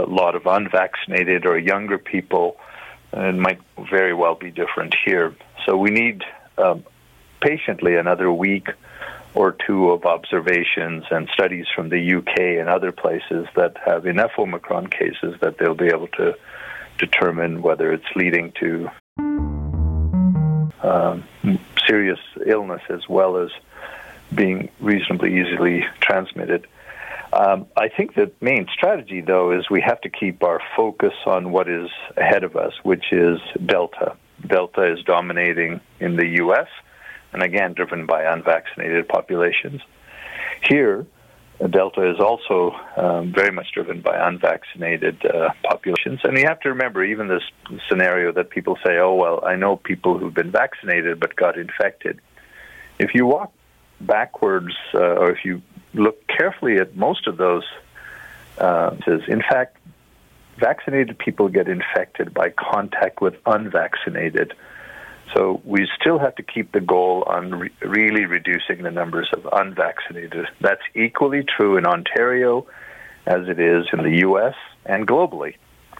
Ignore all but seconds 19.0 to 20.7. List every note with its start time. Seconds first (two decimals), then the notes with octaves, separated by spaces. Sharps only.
19.19 D4
19.39 D2
19.73 D#2
20.13 F#3
20.35 D#3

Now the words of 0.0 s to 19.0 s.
lot of unvaccinated or younger people it might very well be different here. So we need um, patiently another week or two of observations and studies from the UK and other places that have enough Omicron cases that they'll be able to determine whether it's leading to